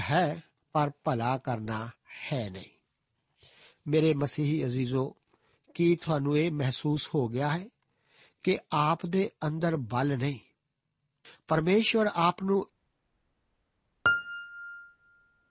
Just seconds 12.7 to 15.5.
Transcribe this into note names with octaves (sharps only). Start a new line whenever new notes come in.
F6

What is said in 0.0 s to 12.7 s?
ਹੈ, ਪਰ ਭਲਾ ਕਰਨਾ ਹੈ ਨਹੀਂ। ਮੇਰੇ ਮਸੀਹੀ ਅਜ਼ੀਜ਼ੋ, ਕੀ ਤੁਹਾਨੂੰ ਇਹ ਮਹਿਸੂਸ ਹੋ ਗਿਆ ਹੈ ਕਿ ਆਪ ਦੇ ਅੰਦਰ ਬਲ ਨਹੀਂ? ਪਰਮੇਸ਼ਵਰ ਆਪ ਨੂੰ